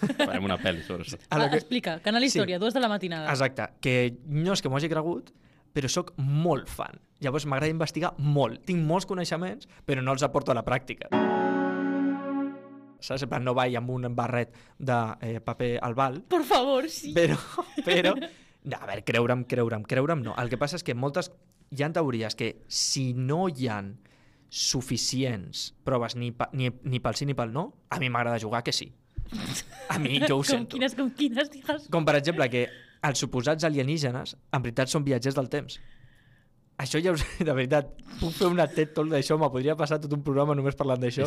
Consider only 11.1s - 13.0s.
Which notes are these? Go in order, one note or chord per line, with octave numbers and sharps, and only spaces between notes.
B2 F#3 A3 C#4 D4 F#4 G#5 A#5